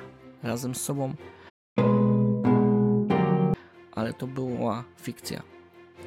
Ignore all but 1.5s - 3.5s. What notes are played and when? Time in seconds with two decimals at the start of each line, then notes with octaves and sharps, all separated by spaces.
1.78 C2 B2 G#3 B4
2.44 C2 B2 G#3
3.10 F2 D3 F#3 A#3 G4